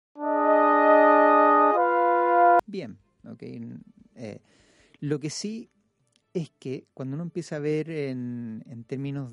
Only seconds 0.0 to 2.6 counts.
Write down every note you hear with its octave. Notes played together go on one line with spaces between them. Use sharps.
D4 G#4 D#5
F4 B4 F5